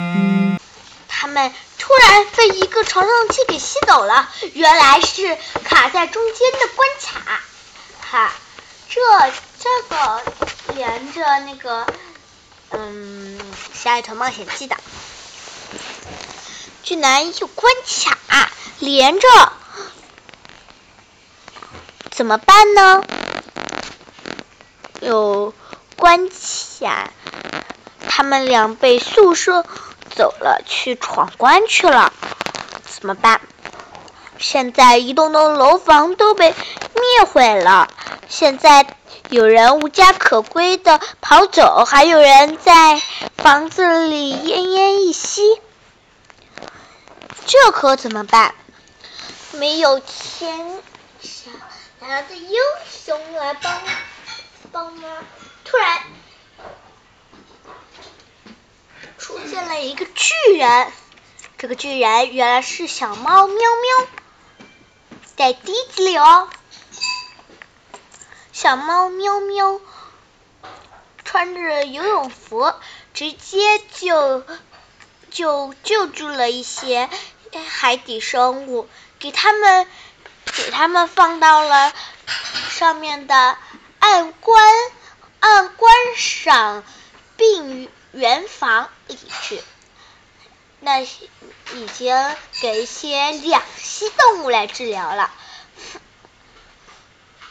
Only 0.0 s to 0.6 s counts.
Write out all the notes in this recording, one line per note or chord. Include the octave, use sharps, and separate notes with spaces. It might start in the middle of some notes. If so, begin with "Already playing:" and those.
Already playing: F3
G3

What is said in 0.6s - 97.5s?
他们突然被一个传送器给吸走了，原来是卡在中间的关卡，哈，这这个。连着那个，嗯，《下一头冒险记》的，居然有关卡连着，怎么办呢？有关卡，他们俩被宿舍走了，去闯关去了，怎么办？现在一栋栋楼房都被灭毁了，现在。有人无家可归的跑走，还有人在房子里奄奄一息，这可怎么办？没有天下来的英雄来帮帮忙。突然出现了一个巨人，这个巨人原来是小猫喵喵，在地子里哦。小猫喵喵穿着游泳服，直接就就救助了一些海底生物，给他们给他们放到了上面的暗观暗观赏病原房里去。那已经给一些两栖动物来治疗了。